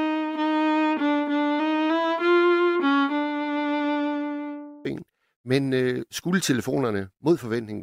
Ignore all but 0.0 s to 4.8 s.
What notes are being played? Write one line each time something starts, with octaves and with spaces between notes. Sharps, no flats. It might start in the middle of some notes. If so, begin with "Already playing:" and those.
Already playing: D#4
D#4
D4
D4
D#4
E4
F4
C#4
D4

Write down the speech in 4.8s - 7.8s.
en, men øh, skulle telefonerne mod forventning